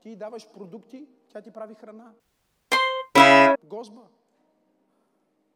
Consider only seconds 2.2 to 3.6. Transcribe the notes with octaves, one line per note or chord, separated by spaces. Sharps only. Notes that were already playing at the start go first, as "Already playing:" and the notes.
C5 C6
C#3 E4 E5 B5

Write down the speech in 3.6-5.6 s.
гозба.